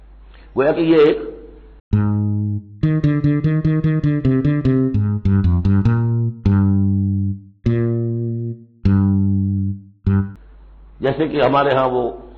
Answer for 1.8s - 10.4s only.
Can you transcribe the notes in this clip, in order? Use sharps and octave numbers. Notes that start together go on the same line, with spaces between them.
G#2
D#3
D3
D3
D#3
D#3
D#3
D3
C3
D3
C3
G#2
G2
F2
G2
A#2
G2
A#2
G2
G2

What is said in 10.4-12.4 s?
جیسے کہ ہمارے ہاں وہ